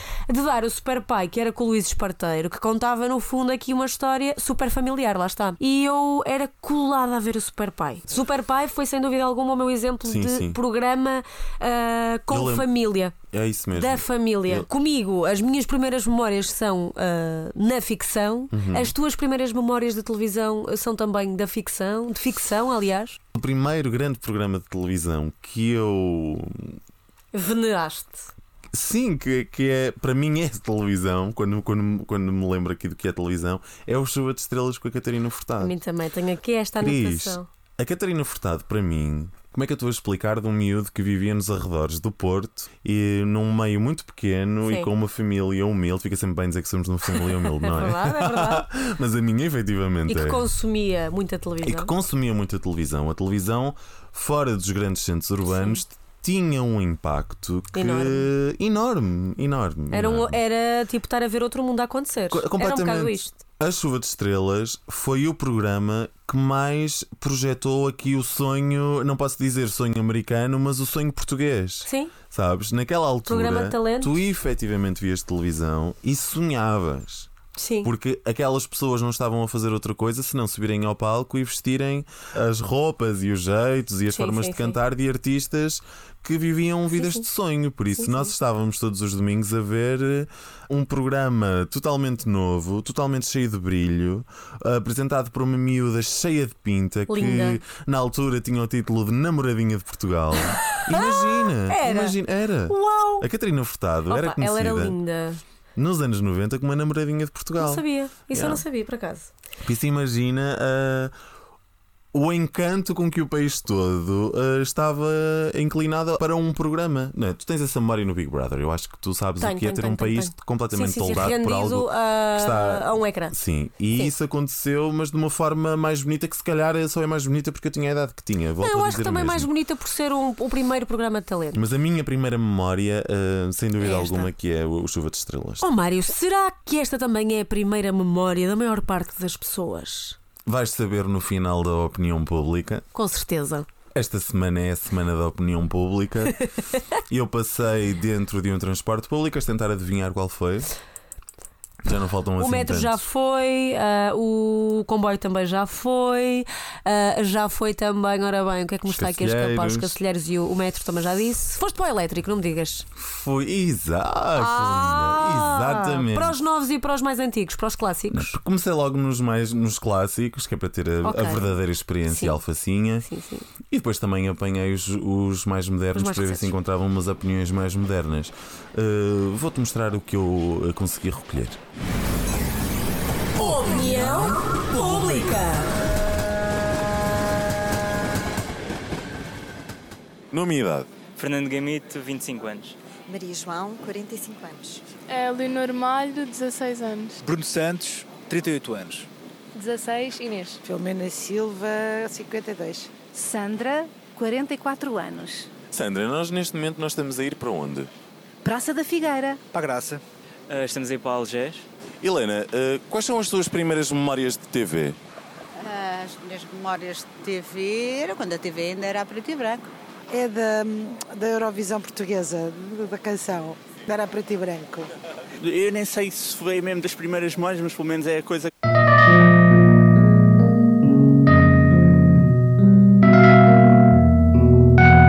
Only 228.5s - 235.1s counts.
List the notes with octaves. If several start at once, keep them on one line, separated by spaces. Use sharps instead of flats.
A#2 E5
D#5
D5
D#5
F3
A#2
G#3
A#3
C#3
F2 D#5
F3
B2
G3
B2 E5
F5
E5
A#3
E2
B2
E2 F#5